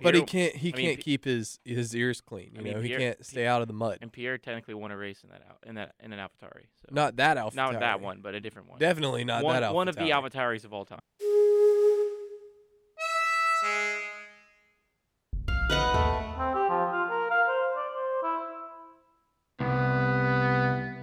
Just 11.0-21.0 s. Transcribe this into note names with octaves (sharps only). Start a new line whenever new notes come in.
G#4
E5
G#3
E1
A#1 F5
B4 D#5 F#5
D#2 A3
C4
G4
F3
F4
A#4
F5
C5
D5
C5
E4
C2 B3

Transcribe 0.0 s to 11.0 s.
But he can't. He I mean, can't P- keep his his ears clean. You I mean, know, Pierre- he can't stay out of the mud. And Pierre technically won a race in that out in that in an AlphaTauri. So Not that Alpha. not that one, but a different one. Definitely not one, that Alpha. one of the AlphaTauris of all time.